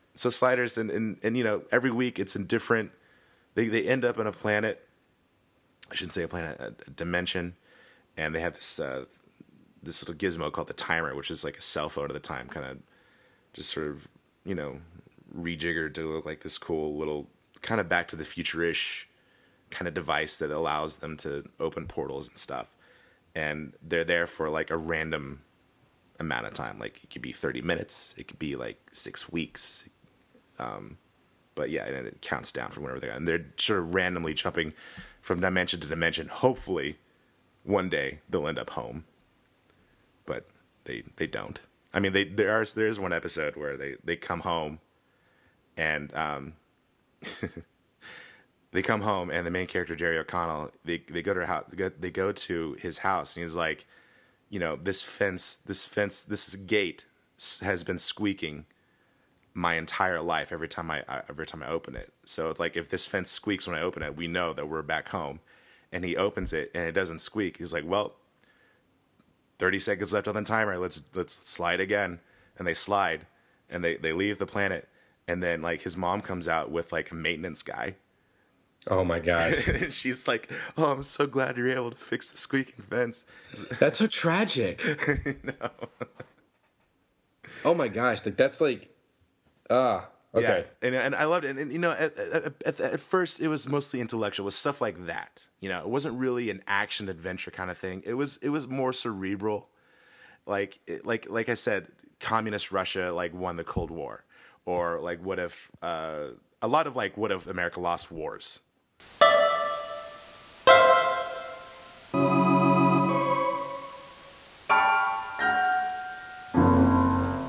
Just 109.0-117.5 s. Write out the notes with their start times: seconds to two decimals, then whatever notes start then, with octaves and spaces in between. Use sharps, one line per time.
109.21 D5 E5
110.67 C5 E5 F5
112.14 C#3 F#3 C#4 E4 B5 D#6
113.09 C5 C#5 B5 C#6
114.70 G5 A5 B5 C#6 F6 D7
115.39 F#5 F6 G6 A#6
116.54 F#1 F2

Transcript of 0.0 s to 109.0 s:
so sliders and, and and you know every week it's in different. They they end up on a planet. I shouldn't say a planet, a, a dimension and they have this uh, this little gizmo called the timer, which is like a cell phone at the time, kind of just sort of you know rejiggered to look like this cool little kind of back to the future ish kind of device that allows them to open portals and stuff. And they're there for like a random amount of time. Like it could be 30 minutes, it could be like six weeks. Um, but yeah, and it counts down from whenever they're and they're sort of randomly jumping from dimension to dimension, hopefully one day they'll end up home, but they they don't. I mean, they there are there is one episode where they they come home, and um, they come home and the main character Jerry O'Connell they they go to her house they go, they go to his house and he's like, you know, this fence this fence this gate has been squeaking my entire life every time I every time I open it. So it's like if this fence squeaks when I open it, we know that we're back home and he opens it and it doesn't squeak. He's like, "Well, 30 seconds left on the timer. Let's let's slide again." And they slide and they they leave the planet and then like his mom comes out with like a maintenance guy. Oh my god. She's like, "Oh, I'm so glad you're able to fix the squeaking fence." That's so tragic. no. oh my gosh, like that's like ah, uh, Okay. Yeah. And, and I loved it. And, and you know, at, at, at, at first it was mostly intellectual, it was stuff like that. You know, it wasn't really an action adventure kind of thing. It was it was more cerebral. Like it, like like I said, communist Russia like won the Cold War, or like what if uh, a lot of like what if America lost wars,